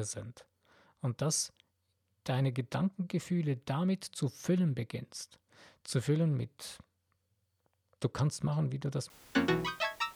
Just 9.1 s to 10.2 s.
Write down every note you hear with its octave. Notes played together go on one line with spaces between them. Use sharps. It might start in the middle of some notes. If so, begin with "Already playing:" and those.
F2 A#3 C4 C#4 F#6 A6
B1 B2 E3 F#4 A5 A#6
B5 C#6 D#6 G6
D#5 E5 A5 C#6 G#6
A#5 D6 E6 A#6